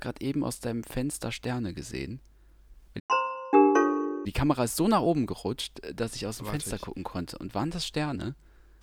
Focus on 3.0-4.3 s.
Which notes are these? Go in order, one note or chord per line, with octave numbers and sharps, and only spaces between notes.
C5 A#5 C6
D4 G4 A#4
F4 A4 C#5 C#6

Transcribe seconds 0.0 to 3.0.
gerade eben aus deinem Fenster Sterne gesehen? Weil